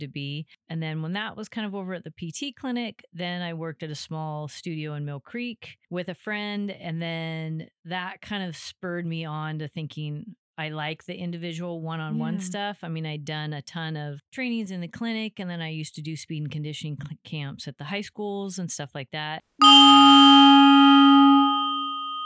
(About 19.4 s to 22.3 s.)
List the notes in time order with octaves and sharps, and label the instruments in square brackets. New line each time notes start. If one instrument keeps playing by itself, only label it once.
[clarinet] C#4 [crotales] D#6 G7